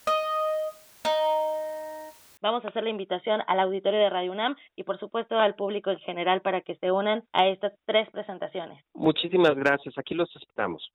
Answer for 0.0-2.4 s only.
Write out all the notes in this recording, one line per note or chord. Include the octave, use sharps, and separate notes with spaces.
D#5
D#4